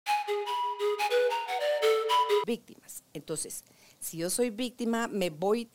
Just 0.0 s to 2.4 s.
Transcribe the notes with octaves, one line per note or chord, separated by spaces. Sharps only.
G#5
G#4
B5
G#4
G#5
B4
A#5
F#5
D5
A4
B5
G#4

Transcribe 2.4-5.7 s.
víctimas. Entonces, si yo soy víctima, me voy,